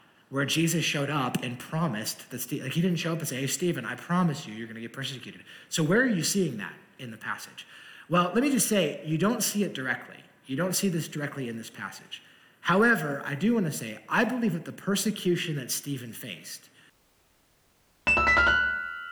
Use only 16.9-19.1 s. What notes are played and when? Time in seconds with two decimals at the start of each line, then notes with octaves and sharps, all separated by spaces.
18.07 E7
18.17 E6
18.27 B6
18.37 F6
18.47 F#6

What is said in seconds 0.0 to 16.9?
where Jesus showed up and promised that Steve, like he didn't show up and say, "Hey, Stephen, I promise you, you're going to get persecuted." So where are you seeing that in the passage? Well, let me just say, you don't see it directly. You don't see this directly in this passage. However, I do want to say, I believe that the persecution that Stephen faced